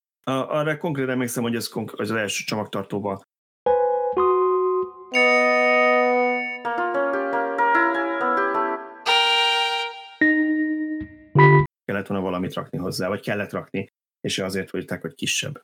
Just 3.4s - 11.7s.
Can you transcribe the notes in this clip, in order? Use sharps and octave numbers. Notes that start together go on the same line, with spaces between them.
B4 C5 G#5
F#4 C6 D#6
B3 D#5 A6 C#7 F7
A#3
F4
C#4
G4
A#3
A#4
E4
G#5
B3
G4
A3
A#4 G5
D#4 A#6
D3 F4 G4 B5 B6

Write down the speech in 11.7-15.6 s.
kellett volna valamit rakni hozzá, vagy kellett rakni, és azért voltak, hogy kisebb.